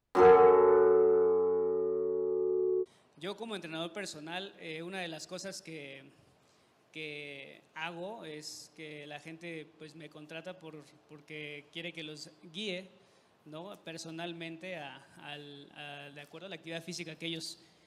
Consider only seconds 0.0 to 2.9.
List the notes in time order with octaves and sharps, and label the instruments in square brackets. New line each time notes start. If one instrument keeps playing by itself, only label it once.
[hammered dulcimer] F#2 F#4 A4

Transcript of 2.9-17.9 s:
yo como entrenador personal, eh, una de las cosas que, que hago es que la gente pues me contrata por, porque quiere que los guíe ¿no? personalmente a, al- a- de acuerdo a la actividad física que ellos